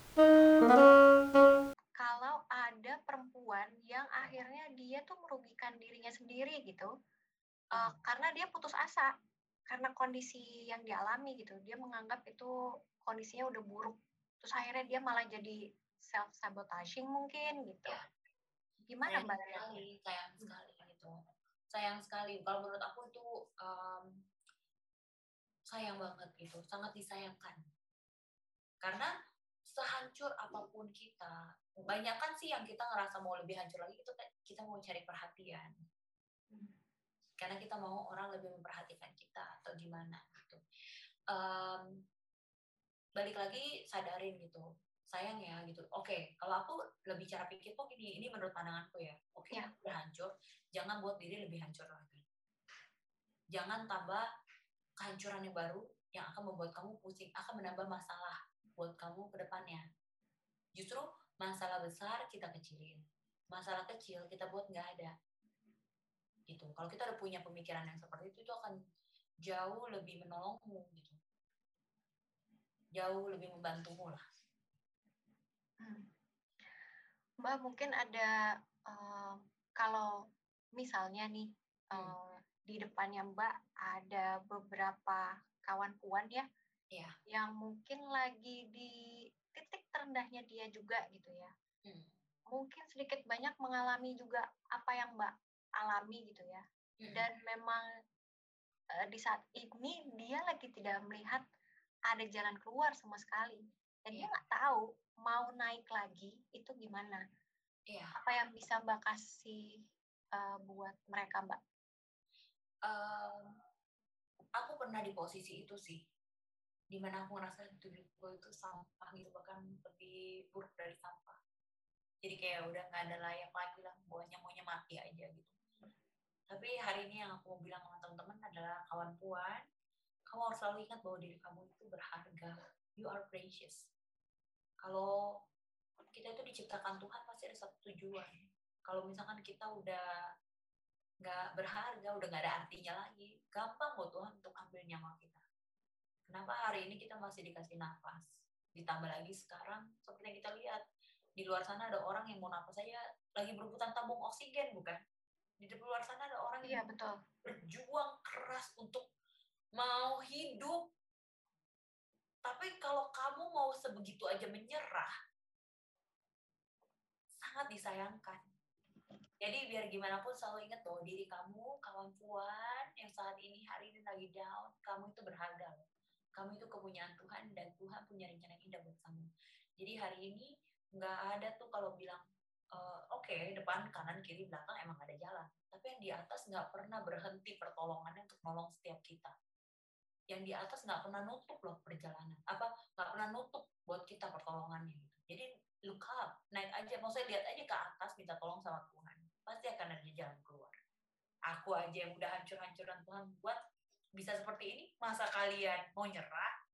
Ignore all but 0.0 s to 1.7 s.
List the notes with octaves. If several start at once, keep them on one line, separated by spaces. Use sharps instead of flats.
D#4
A#3
B3
C#4
C#4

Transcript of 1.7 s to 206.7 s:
kalau ada perempuan yang akhirnya dia tuh merugikan dirinya sendiri gitu, uh, karena dia putus asa karena kondisi yang dialami gitu, dia menganggap itu kondisinya udah buruk, terus akhirnya dia malah jadi self sabotaging mungkin gitu. Ya. Gimana sayang Mbak? Sekali, sayang sekali gitu, sayang sekali. Kalau menurut aku itu um, sayang banget gitu, sangat disayangkan karena sehancur apa pun kita, banyak kan sih yang kita ngerasa mau lebih hancur lagi itu kita mau cari perhatian. Karena kita mau orang lebih memperhatikan kita atau gimana gitu. Um, balik lagi sadarin gitu. Sayang ya gitu. Oke okay, kalau aku lebih cara pikir kok gini ini menurut pandanganku ya. Oke oke Ya. udah hancur. Jangan buat diri lebih hancur lagi. Jangan tambah kehancuran yang baru yang akan membuat kamu pusing akan menambah masalah buat kamu ke depannya. Justru masalah besar kita kecilin. Masalah kecil kita buat nggak ada. Gitu. Kalau kita udah punya pemikiran yang seperti itu itu akan jauh lebih menolongmu gitu. Jauh lebih membantumu lah. Hmm. Mbak mungkin ada eh, kalau misalnya nih Hmm. eh, di depannya Mbak ada beberapa kawan puan ya Iya. yang mungkin lagi di titik terendahnya dia juga gitu ya. Hmm. Mungkin sedikit banyak mengalami juga apa yang Mbak alami gitu ya. Hmm. Dan memang eh, di saat ini dia lagi tidak melihat ada jalan keluar sama sekali. Dan dia Iya. nggak tahu mau naik lagi itu gimana. Iya. Apa yang bisa Mbak kasih eh, buat mereka Mbak? Em, aku pernah di posisi itu sih di mana aku ngerasa diriku itu sampah gitu bahkan lebih buruk dari sampah. Jadi kayak udah nggak ada layak lagi lah maunya maunya mati aja gitu. Tapi hari ini yang aku mau bilang sama teman-teman adalah kawan puan kamu harus selalu ingat bahwa diri kamu itu berharga. You are precious. Kalau kita itu diciptakan Tuhan pasti ada satu tujuan. Kalau misalkan kita udah nggak berharga, udah nggak ada artinya lagi, gampang kok Tuhan untuk ambil nyawa kita. Kenapa hari ini kita masih dikasih nafas? Ditambah lagi sekarang, seperti yang kita lihat, di luar sana ada orang yang mau nafas saja lagi berebutan tabung oksigen, bukan? Di luar sana ada orang Iya yang betul. berjuang keras untuk mau hidup. Tapi kalau kamu mau sebegitu aja menyerah, sangat disayangkan. Jadi biar gimana pun selalu ingat bahwa diri kamu, kawan puan yang saat ini hari ini lagi down, kamu itu berharga. Kamu itu kepunyaan Tuhan dan Tuhan punya rencana yang indah buat kamu. Jadi hari ini nggak ada tuh kalau bilang eh, oke depan kanan kiri belakang emang ada jalan. Tapi yang di atas nggak pernah berhenti pertolongannya untuk nolong setiap kita. Yang di atas nggak pernah nutup loh perjalanan. Apa nggak pernah nutup buat kita pertolongannya gitu. Jadi look up, naik aja. Maksudnya lihat aja ke atas, minta tolong sama Tuhan. Pasti akan ada jalan keluar. Aku aja yang udah hancur-hancuran Tuhan buat bisa seperti ini, masa kalian mau nyerah,